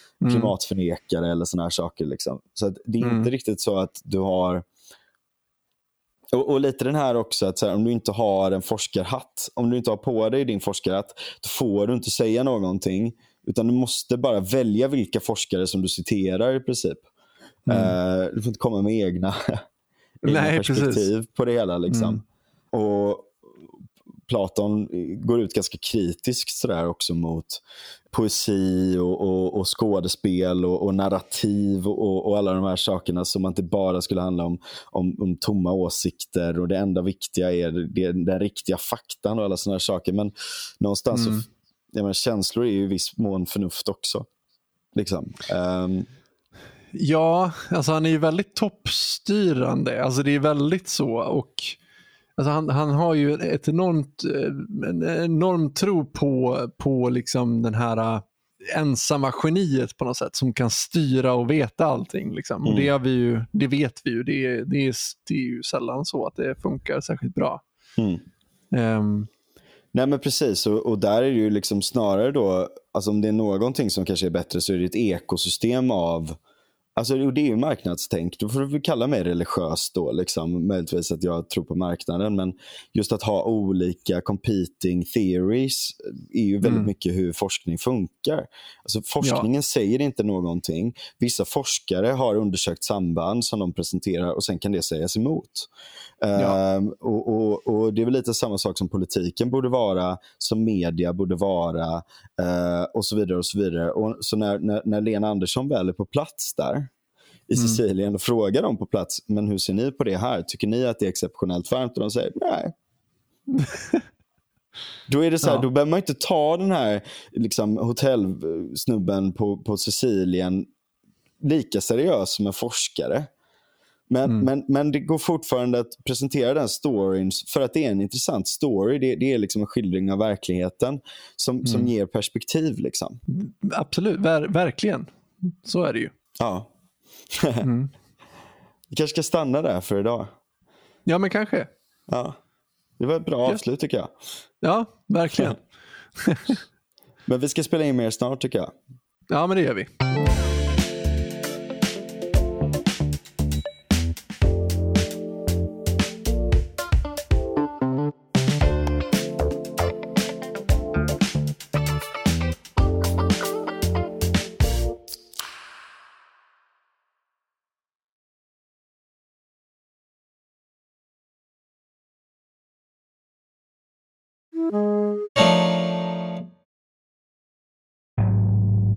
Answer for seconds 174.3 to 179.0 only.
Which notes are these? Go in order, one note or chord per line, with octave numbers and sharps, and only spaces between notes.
E4
G#3 G#4
F3 A3 D4 D#4 A#4 C#5
A1 G#2 C3 F#3